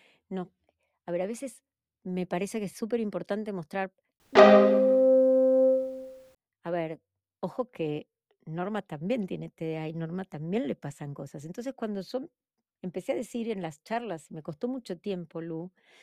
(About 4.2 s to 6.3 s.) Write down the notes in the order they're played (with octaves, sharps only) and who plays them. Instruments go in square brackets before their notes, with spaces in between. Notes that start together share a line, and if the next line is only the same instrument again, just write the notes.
[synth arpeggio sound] G#3 G4 D#5 [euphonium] C4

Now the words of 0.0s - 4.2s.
no, a ver, a veces me parece que es súper importante mostrar,